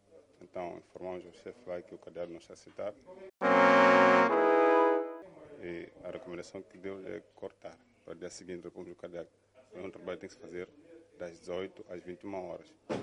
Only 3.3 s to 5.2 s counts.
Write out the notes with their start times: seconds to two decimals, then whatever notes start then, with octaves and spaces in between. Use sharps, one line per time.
3.43 B2 F#3 A#3 C4 C#4
4.30 D#4 E4 G#4 B4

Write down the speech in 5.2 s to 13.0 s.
e a recomendação que deu é cortar. Para o dia seguinte, o cadeado. É um trabalho que tem que se fazer das 18 às 21 horas.